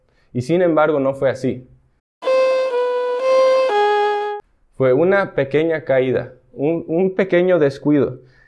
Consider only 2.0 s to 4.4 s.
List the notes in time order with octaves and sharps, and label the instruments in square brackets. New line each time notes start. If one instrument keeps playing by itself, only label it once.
[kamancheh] C5
B4
C5
G#4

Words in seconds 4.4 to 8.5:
Fue una pequeña caída, un, pequeño descuido.